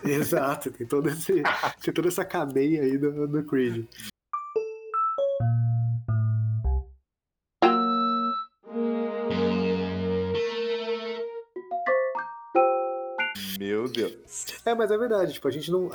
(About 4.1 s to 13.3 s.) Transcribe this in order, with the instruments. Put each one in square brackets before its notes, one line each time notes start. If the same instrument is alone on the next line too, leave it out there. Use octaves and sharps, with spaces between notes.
[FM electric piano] D6
A4
E6
C#5
A#2
A2
C2
[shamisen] F#3 [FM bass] A#3 [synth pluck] F4 G5 E7 [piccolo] E6
[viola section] G#3 A#3 A#4
[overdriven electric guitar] F#2
[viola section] A#4
[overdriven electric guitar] A3
[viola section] A#4
[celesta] F#4
F5
C5 E5 C#6 D6 A6 B6
A#5 D6 G6
F4 G4 C5 G5 E6 D#7
A5 F#6 C7 D7 F7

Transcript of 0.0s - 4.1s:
Exato, tem, todo esse, tem toda essa cadeia aí do, do Creed.